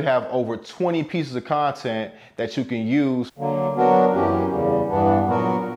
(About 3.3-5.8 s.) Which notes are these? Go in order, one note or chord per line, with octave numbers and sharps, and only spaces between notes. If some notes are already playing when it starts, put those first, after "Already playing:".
D3 F#3 A#3
F#3 B3 D4 F#4 A#4
F#2 E3 A#3 C#4 G4
E2 C#3 G3
G2 E3 B3 D4
A#2 F#3 B3 F#4 A#4